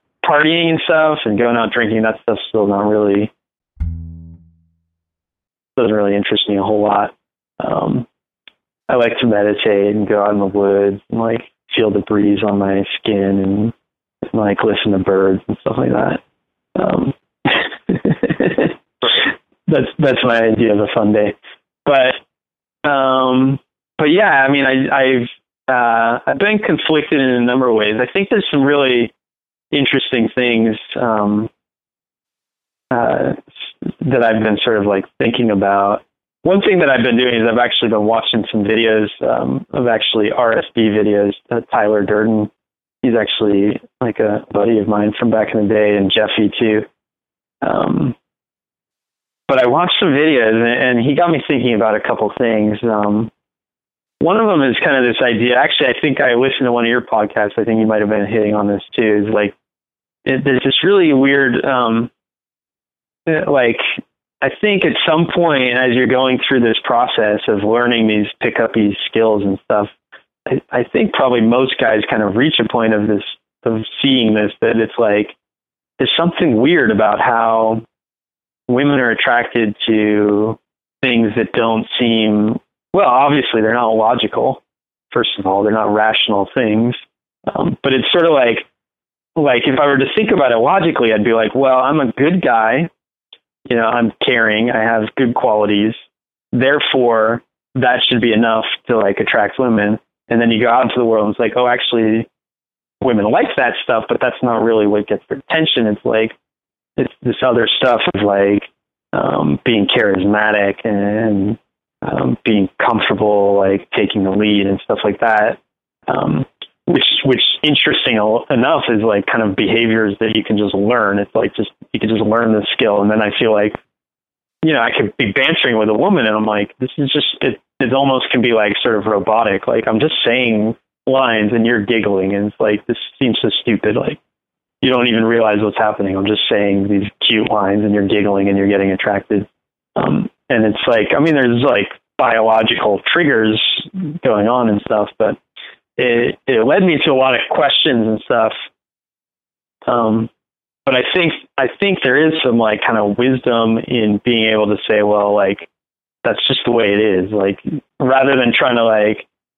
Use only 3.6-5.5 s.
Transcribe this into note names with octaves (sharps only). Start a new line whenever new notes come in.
E2